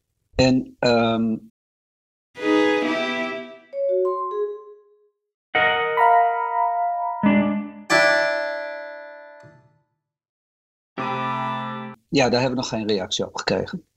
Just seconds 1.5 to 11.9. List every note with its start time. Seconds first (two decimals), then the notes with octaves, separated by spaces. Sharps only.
2.38 D#4 G#4 B4
2.85 B3 E4 G4
3.73 C#5
3.89 F#4
4.05 C6
4.31 G#4
5.55 A#4 D#5 F#5
5.97 F5 A#5 B5
7.23 G#3 D4
7.90 D4 E4 D5 G5
10.98 C3 A3 G4 A5 B5 D6 D#7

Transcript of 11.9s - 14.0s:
ja, daar hebben we nog geen reactie op gekregen.